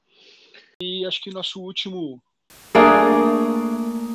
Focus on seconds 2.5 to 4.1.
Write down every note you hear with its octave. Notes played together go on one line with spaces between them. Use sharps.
A3 A#3 D4 G#4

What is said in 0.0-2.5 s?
E acho que nosso último